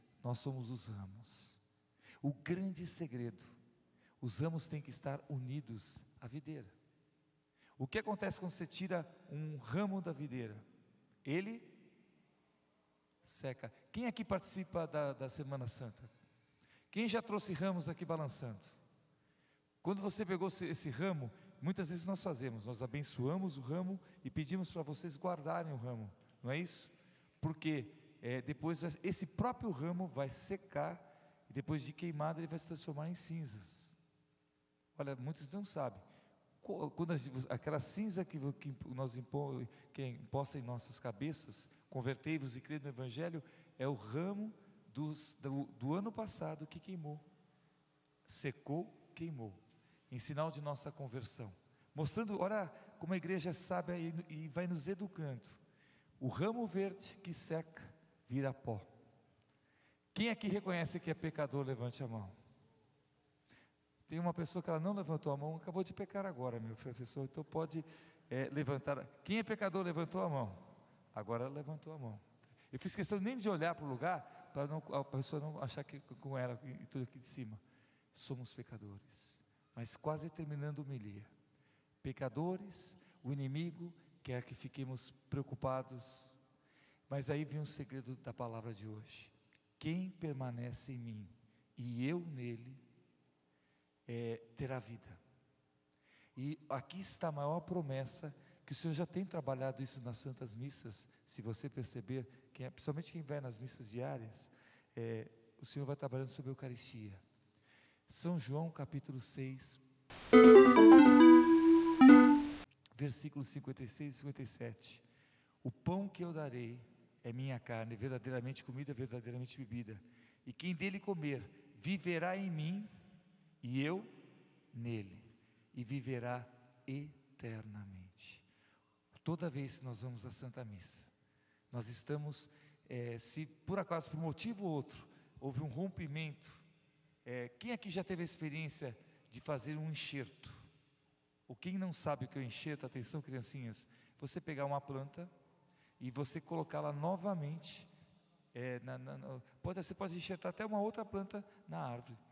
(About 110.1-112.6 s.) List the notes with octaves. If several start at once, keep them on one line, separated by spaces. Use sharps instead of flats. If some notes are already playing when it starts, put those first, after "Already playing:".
B3 A4
B3
C4 G4
B3
A3 E4
C4
D4
B3
E4
C4
B3 D4